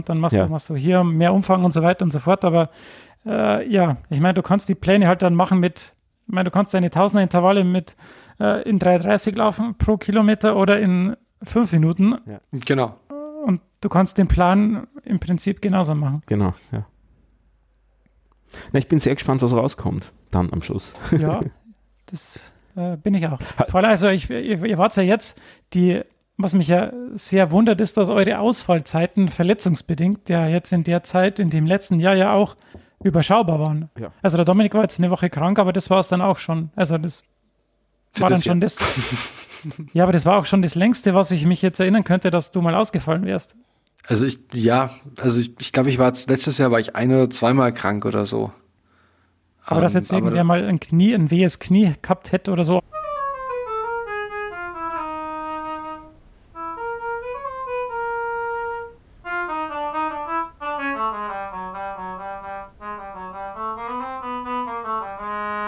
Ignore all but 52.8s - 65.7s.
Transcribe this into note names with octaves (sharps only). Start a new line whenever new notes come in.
D#5
D5
C#5
C5
B4
A4
A#4
G#4
G#4
F4
E4
E4
D#4
E4
A#4
A#4
B4
C#5
C5
B4
A#4
F4
D#4
D4
D#4
D4
E4
D4
C#4
A3
G#3
G3
F#3
G3
F#3
G3
G3
G#3
G3
F#3
G3
A3
A#3
B3
C4
B3
B3
A#3
A3
G3
G#3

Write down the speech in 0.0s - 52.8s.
und dann machst Ja. du machst du hier mehr Umfang und so weiter und so fort. Aber äh, ja, ich meine, du kannst die Pläne halt dann machen mit, ich meine, du kannst deine Tausender Intervalle mit äh, in 3,30 laufen pro Kilometer oder in fünf Minuten Genau. und du kannst den Plan im Prinzip genauso machen. Genau, ja. Na, ich bin sehr gespannt, was rauskommt dann am Schluss. Ja, das äh, bin ich auch. Vor allem, also ich, ihr, ihr wart ja jetzt, die, was mich ja sehr wundert, ist, dass eure Ausfallzeiten verletzungsbedingt ja jetzt in der Zeit, in dem letzten Jahr ja auch überschaubar waren. Ja. Also der Dominik war jetzt eine Woche krank, aber das war es dann auch schon. Also das Für war dann das schon das. ja, aber das war auch schon das längste, was ich mich jetzt erinnern könnte, dass du mal ausgefallen wärst. Also ich, ja, also ich, ich glaube, ich war letztes Jahr war ich ein oder zweimal krank oder so. Aber dass Ähm, jetzt irgendwer mal ein Knie, ein wehes Knie gehabt hätte oder so,